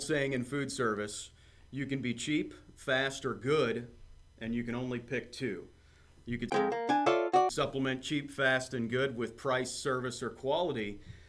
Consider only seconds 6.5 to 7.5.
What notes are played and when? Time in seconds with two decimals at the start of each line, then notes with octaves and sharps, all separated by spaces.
6.52 F2 G#3 G5
6.72 A#3
6.89 D4 G#5
7.06 F4 A4 C#5 D5 E5
7.33 F#4 D5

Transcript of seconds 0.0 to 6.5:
saying in food service you can be cheap, fast, or good, and you can only pick two. You could